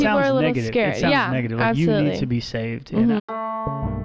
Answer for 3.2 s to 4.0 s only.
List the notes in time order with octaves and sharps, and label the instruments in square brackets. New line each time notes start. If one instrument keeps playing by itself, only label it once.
[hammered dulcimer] A3
[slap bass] C#3
B1 G2 A#3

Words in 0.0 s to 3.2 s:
people are a little negative. scared. It sounds Yeah, negative. Like you need to be saved, and Mhm.